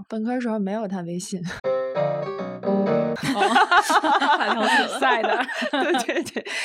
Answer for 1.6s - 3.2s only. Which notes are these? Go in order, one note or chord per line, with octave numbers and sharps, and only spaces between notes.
C3 C4
F2 D3 D#4 D5 F5
G4 C#5
B1 C#4
A#1 G3
F#2 A#2 D#3 A3 D4 F#5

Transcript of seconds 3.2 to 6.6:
哦晒的，对对对，